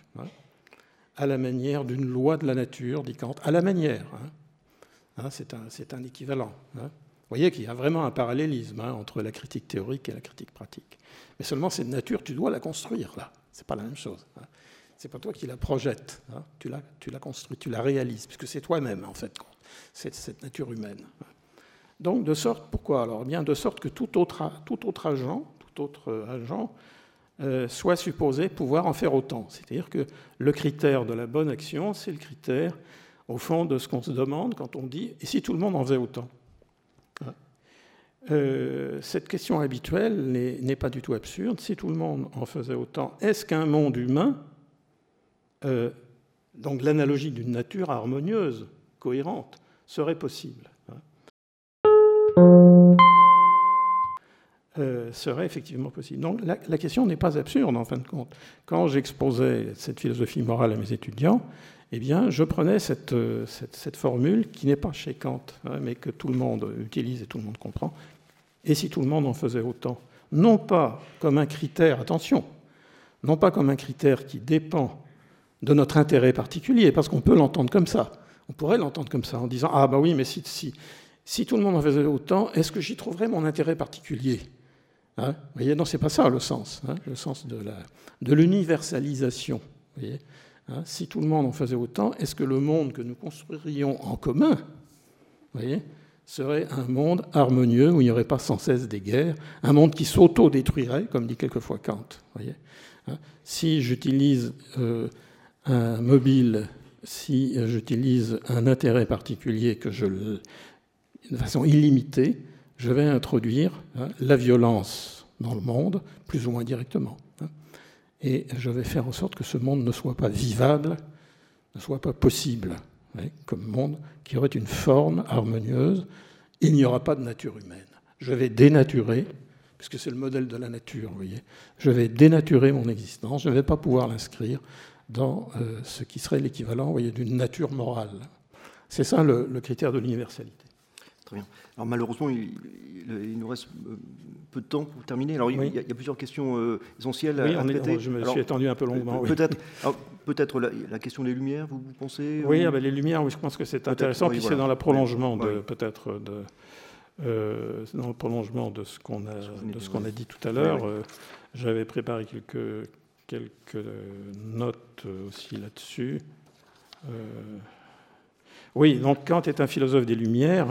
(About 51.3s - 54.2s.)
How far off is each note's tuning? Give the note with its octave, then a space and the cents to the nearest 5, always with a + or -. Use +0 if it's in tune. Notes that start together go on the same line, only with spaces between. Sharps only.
G#4 +45
F3 +25
C6 -10